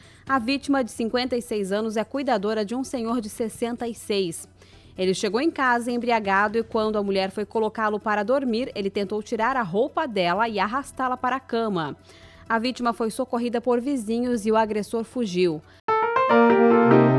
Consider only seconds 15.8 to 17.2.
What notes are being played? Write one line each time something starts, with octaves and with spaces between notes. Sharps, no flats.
A4
A#4
C5
A#3 A#4 D5
G4 A#4
A#3
F4 A4
C3
D#4 G4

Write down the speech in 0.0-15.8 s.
A vítima, de 56 anos, é cuidadora de um senhor de 66. Ele chegou em casa embriagado e, quando a mulher foi colocá-lo para dormir, ele tentou tirar a roupa dela e arrastá-la para a cama. A vítima foi socorrida por vizinhos e o agressor fugiu.